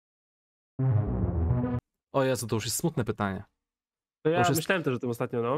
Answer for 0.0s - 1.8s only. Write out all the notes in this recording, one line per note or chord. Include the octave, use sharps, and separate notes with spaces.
C3
G#2
B1
F2
E2
B2
B3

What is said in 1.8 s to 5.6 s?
O Jezu, to już jest smutne pytanie. To ja już jest- myślałem też o tym ostatnio, no.